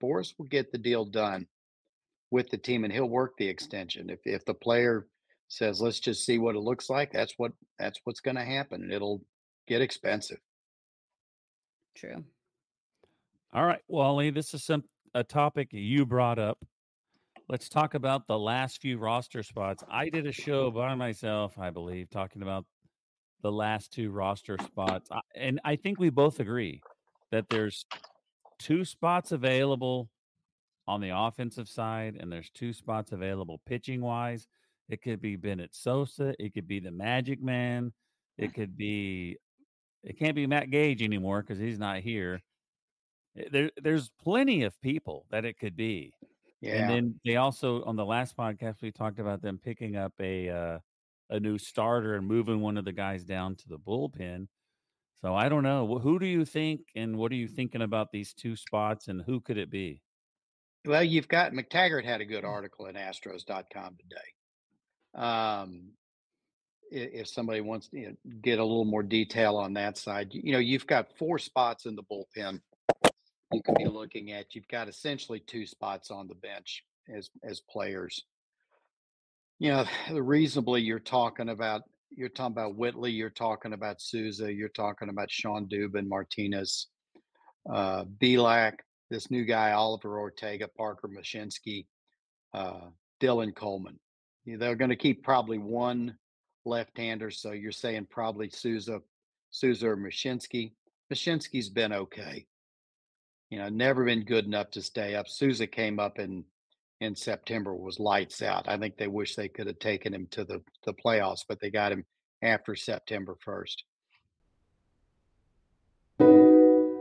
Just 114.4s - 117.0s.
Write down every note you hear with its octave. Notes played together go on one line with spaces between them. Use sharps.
D#4 F#4 B4